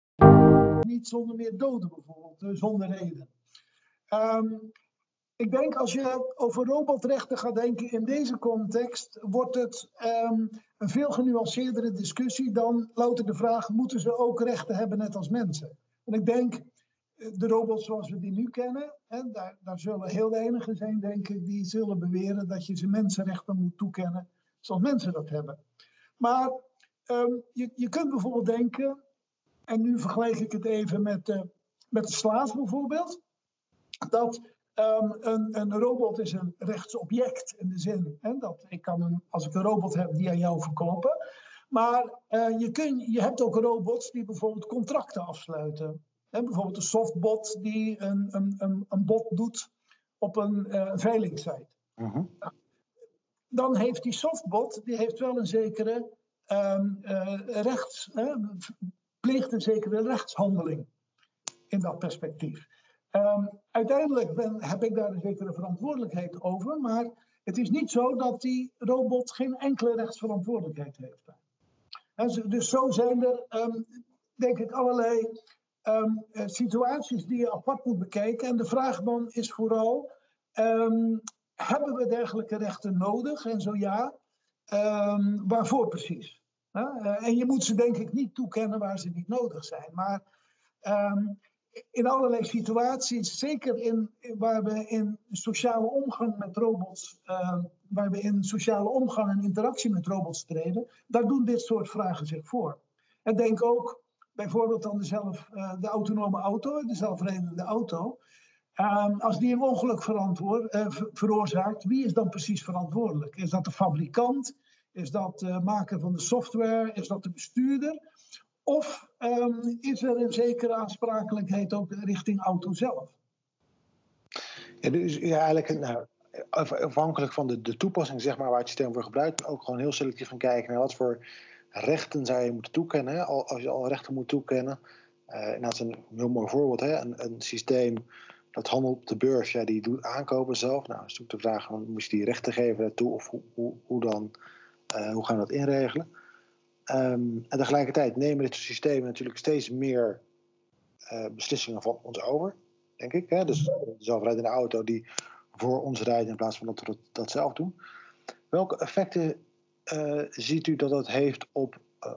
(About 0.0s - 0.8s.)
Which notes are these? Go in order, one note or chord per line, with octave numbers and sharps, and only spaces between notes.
G#1 D#3 G4 A#4